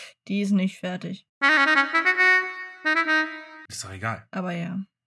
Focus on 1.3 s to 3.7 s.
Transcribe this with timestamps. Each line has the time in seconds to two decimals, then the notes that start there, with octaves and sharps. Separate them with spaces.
1.42 C#4
1.49 D#4
1.57 C#4
1.67 D#4
1.75 C#4
1.94 E4
2.05 F#4
2.17 F#4
2.86 D#4
2.96 E4
3.07 D#4